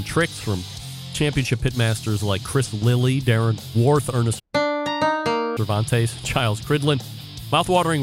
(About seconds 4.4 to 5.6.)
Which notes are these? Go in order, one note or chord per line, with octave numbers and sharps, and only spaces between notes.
D4
A#5
D#4
A#3